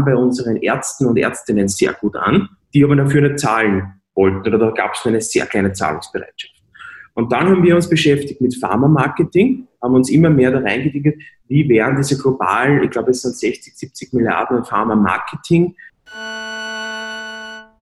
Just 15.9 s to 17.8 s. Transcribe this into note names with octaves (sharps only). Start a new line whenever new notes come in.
A3 F#6